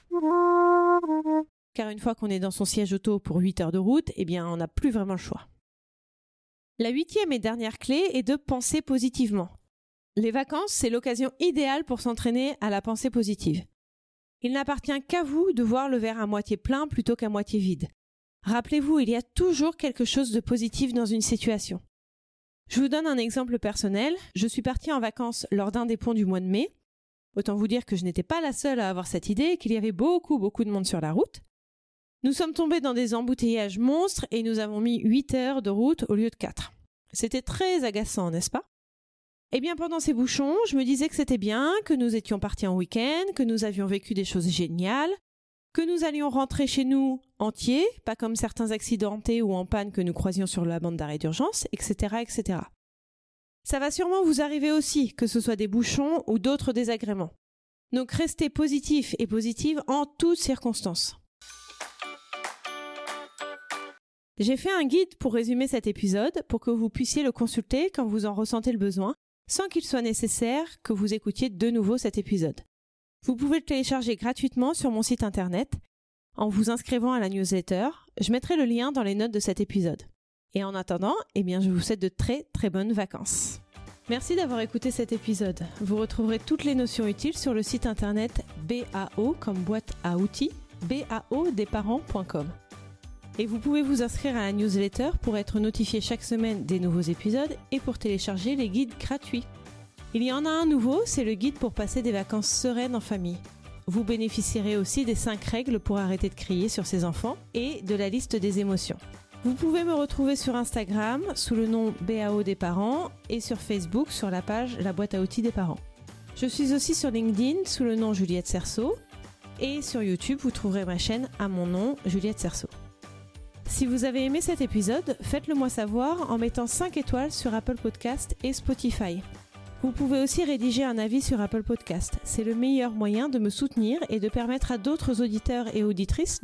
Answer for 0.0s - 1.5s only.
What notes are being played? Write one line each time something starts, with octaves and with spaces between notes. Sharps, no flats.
F4
D#4
F4
F4
D#4
D#4